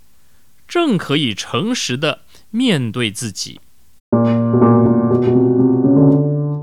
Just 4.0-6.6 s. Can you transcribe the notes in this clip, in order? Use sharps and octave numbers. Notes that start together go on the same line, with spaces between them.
A#2
B2
A#2
A#2
B2
B2
C3
C3
C#3
D3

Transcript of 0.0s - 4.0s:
正可以诚实的面对自己，